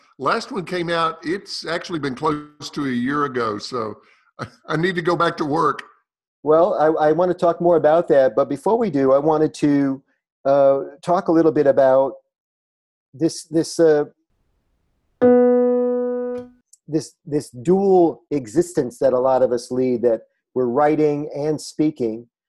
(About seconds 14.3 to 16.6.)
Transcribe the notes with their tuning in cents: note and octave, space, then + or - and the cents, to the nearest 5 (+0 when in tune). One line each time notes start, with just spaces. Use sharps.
B3 -5